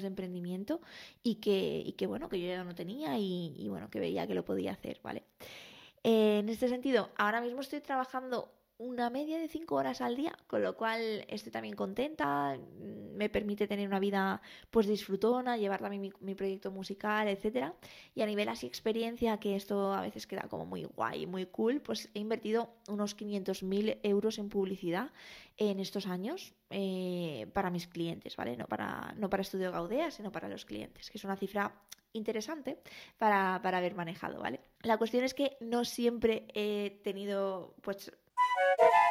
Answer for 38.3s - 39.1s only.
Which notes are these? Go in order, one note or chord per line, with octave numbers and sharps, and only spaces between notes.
B5
C#5 F#5
A#4 B4 E5 F5
F5 G#5 A5 B5